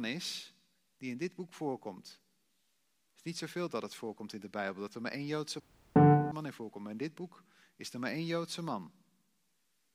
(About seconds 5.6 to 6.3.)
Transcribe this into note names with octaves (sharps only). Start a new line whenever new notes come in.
D3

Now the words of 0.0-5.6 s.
is die in dit boek voorkomt. Het is niet zoveel dat het voorkomt in de Bijbel, dat er maar één Joodse